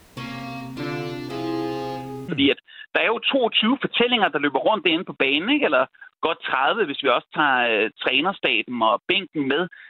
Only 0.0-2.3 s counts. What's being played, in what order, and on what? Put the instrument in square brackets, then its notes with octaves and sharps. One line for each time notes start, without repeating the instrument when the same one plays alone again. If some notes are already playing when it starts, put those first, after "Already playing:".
[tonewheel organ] C3 [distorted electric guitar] A#3 [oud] C#4
[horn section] D3 [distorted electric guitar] D4 [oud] F4
[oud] E4 [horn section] G#4 [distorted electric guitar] C5 F5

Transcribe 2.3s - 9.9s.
fordi at der er jo 22 fortællinger, der løber rundt inde på banen, ikke? eller godt 30, hvis vi også tager uh, trænerstaben og bænken med.